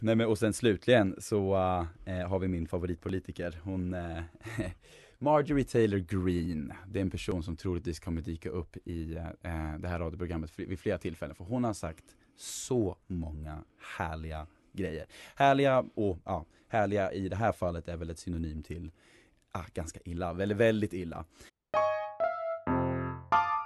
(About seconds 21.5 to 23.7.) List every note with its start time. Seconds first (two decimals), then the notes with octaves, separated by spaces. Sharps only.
21.74 D#5 G#5 C#6
22.20 E5 F5
22.67 F2 C3
23.32 F5 A5 C6 D6 D#6 F6